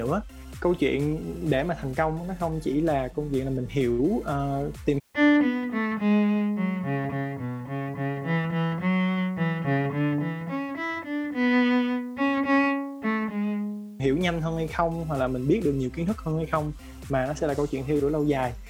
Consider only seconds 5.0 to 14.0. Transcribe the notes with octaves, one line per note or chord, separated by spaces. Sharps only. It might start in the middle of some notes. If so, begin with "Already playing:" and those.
D4
B3
A3
G#3
F#3
C#3
C#3
B2
C#3
C#3
E3
E3
F#3
E3
C#3
D3
E3
C#4
E4
D4
B3
C#4
C#4
A3
G#3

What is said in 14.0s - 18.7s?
hiểu nhanh hơn hay không hoặc là mình biết được nhiều kiến thức hơn hay không mà nó sẽ là câu chuyện theo đuổi lâu dài.